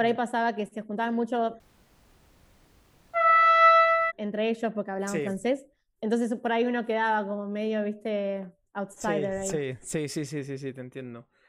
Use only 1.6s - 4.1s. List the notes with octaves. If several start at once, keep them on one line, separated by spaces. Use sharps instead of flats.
E5